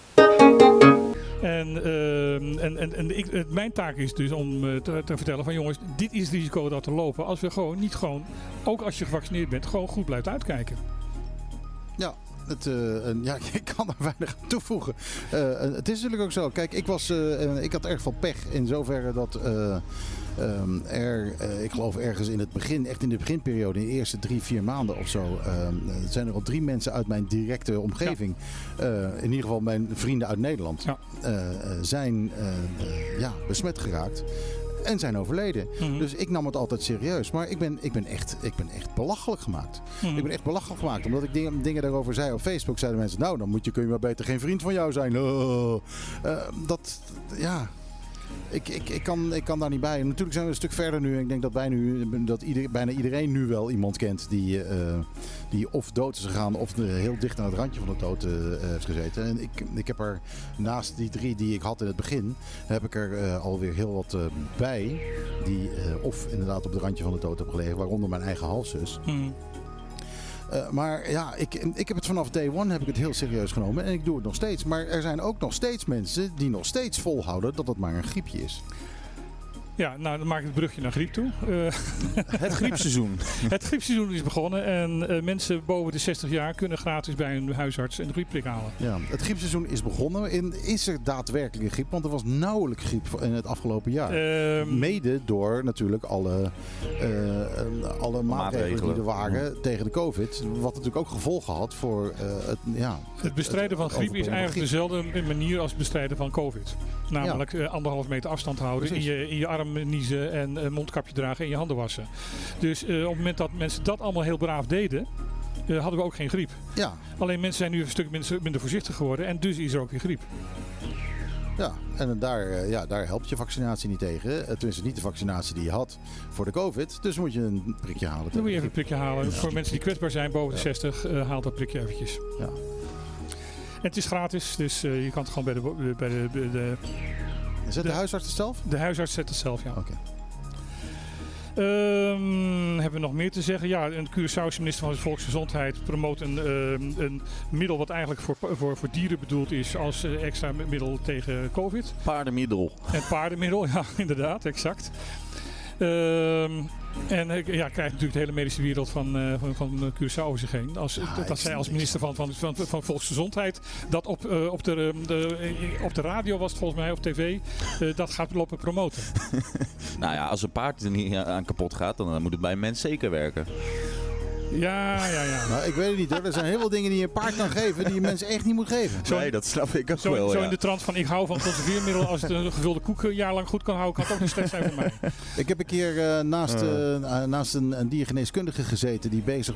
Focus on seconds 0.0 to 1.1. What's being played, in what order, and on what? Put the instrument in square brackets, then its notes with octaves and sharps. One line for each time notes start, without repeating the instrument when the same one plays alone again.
[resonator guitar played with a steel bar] D#4 [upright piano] G#4
[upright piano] A#3 [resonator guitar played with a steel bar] C#4
[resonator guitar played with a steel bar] C4 [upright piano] G#4
[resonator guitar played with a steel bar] C#3 [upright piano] G#4